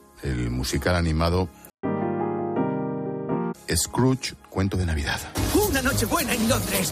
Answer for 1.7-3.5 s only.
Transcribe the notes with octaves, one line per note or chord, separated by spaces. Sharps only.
G#2 D#3 G3 A#3 G4
F4
F4 G#4
F4
C3 D#3 G3 G4 A#4
G4
F3 A#3 G4 A#4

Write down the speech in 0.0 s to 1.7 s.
el musical animado